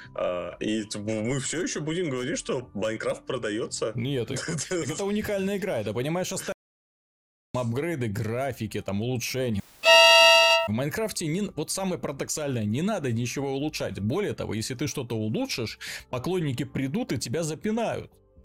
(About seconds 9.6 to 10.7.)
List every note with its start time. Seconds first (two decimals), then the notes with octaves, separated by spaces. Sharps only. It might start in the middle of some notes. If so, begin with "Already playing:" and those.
9.84 E5 A#5